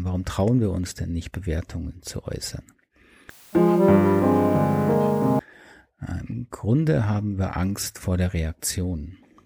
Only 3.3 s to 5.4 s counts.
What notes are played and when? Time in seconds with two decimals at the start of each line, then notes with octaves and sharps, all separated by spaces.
3.55 F3 G#3
3.77 G3
3.88 G2
3.99 G3
4.22 G#3 C4
4.55 D3
4.88 A#3
5.22 C3